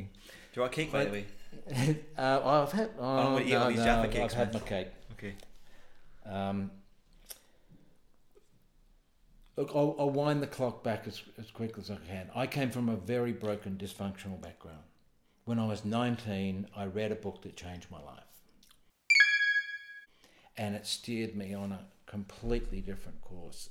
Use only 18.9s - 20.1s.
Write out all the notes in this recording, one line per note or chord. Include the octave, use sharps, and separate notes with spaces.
D7
C#7
G#6